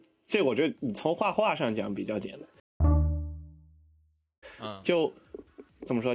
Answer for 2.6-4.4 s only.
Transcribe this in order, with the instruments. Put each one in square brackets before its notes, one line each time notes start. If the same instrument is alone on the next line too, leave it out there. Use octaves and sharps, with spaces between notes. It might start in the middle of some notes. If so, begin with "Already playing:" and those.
[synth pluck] D#2 D4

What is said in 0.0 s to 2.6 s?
这个我觉得你从画画上讲比较简单，